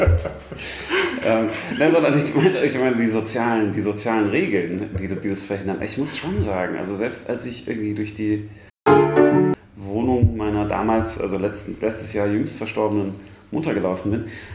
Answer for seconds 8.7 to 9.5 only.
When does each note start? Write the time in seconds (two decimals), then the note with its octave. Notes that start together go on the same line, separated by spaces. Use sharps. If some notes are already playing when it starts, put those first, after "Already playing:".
8.86 D2 F4 G#4
9.16 D4 F#4
9.32 D3 F#3